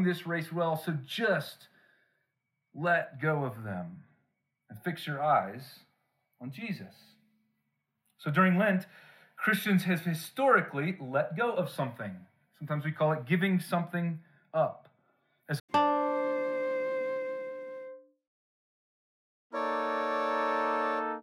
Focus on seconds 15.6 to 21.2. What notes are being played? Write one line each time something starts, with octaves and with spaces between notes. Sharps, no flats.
D4 C5
A#3 D#4 A4 C#5 D5